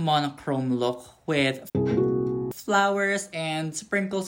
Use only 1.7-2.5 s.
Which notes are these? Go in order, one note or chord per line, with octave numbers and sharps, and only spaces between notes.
C2 G#4
A#2
F#4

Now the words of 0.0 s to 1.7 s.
monochrome look with